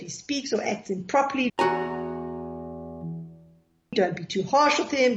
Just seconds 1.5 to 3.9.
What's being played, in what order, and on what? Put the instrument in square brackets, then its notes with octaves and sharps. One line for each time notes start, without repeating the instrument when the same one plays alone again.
[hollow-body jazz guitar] E2 F#4 G#5 A#5